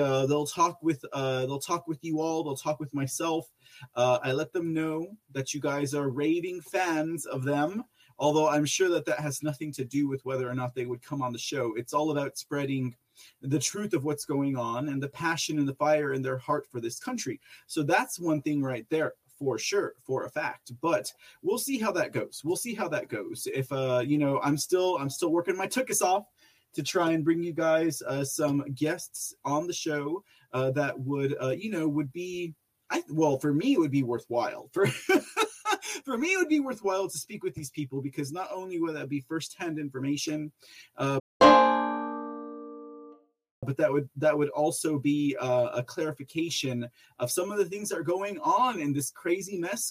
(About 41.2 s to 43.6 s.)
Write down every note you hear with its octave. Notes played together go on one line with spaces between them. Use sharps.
A#3 D4 G#4 C5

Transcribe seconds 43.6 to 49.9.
but that would that would also be uh, a clarification of some of the things that are going on in this crazy mess